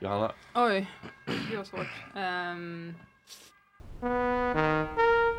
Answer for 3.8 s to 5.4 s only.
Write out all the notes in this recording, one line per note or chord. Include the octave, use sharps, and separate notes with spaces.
B3
D#3
A#4